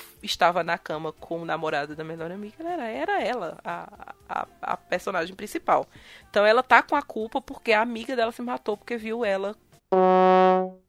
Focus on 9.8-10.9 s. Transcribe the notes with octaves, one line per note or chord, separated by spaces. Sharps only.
F#3